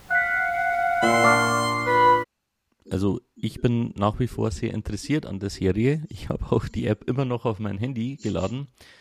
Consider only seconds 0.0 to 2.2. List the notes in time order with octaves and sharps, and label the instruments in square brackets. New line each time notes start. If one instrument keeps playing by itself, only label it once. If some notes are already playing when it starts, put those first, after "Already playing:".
[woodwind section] F5 F#5 [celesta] F#6 B6
[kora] A#2 E5 [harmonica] C6
[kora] D4 [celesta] C#6 D6 F6
[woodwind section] F4 B4 B5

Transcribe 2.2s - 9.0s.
Also ich bin nach wie vor sehr interessiert an der Serie. Ich habe auch die App immer noch auf mein Handy geladen.